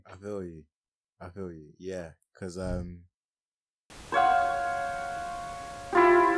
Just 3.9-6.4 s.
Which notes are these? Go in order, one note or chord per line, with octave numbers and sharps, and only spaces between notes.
C5 C#5 F5 F#5
E4 F4 G4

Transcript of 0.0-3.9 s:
I feel you. I feel you. Yeah, because um,